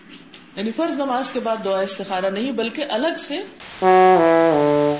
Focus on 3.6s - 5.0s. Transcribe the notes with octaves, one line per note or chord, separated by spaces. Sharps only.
F#3
E3
D3